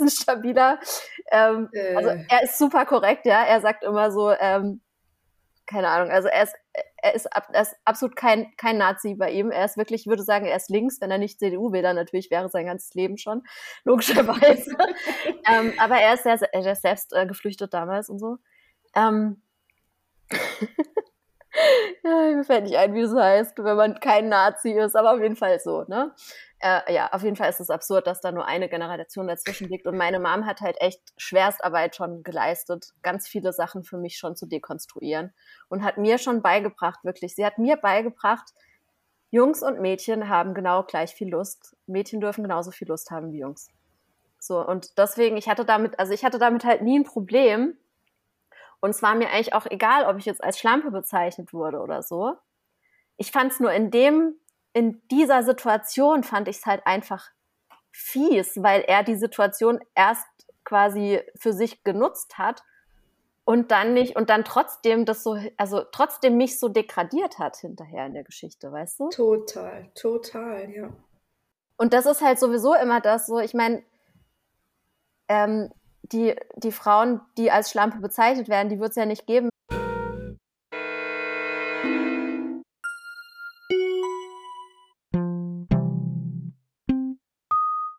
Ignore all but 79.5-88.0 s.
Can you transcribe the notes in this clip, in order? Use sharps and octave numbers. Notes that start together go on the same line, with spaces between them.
A#1 F#3 G#3 A#4 B4
D#3 A3 B4
C4 D#4 E4
F6
F#4
B5
F3
C3 E3 F3 G3
C4
D#6